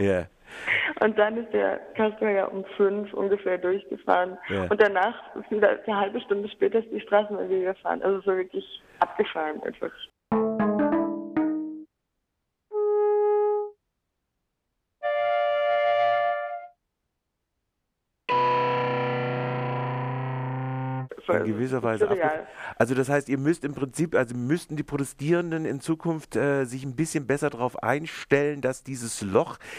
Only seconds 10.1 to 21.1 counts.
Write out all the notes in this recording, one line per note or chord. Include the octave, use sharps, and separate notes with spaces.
A3
G#3
D4
E4
D#4
G#4
D5 F5
C3 B4